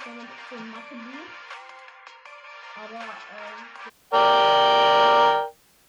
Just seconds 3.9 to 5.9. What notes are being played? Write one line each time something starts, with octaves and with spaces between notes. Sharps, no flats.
A#4 D5 G5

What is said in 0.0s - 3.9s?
sondern ist so ein Mathebuch. Aber äh,